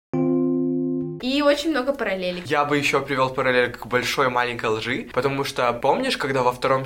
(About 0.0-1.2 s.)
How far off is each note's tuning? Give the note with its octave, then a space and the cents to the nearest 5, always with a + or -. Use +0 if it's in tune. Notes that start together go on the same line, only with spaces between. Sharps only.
D#3 +0 C4 +0 F4 +0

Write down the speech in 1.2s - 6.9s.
И очень много параллелей. Я бы еще привел параллель к большой маленькой лжи, потому что помнишь, когда во втором